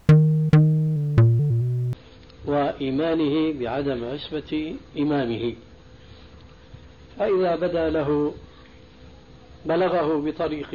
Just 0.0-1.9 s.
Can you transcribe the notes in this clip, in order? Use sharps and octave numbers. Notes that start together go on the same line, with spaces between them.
D#3
D#3
D3
A#2
D3
A#2
B2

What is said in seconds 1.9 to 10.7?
وإيمانه بعدم عصمة إمامه. فإذا بدا له بلغه بطريق